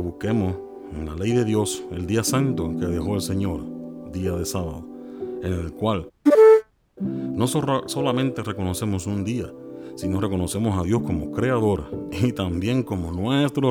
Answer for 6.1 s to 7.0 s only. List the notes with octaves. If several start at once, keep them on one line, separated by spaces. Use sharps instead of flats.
D4
D5
A4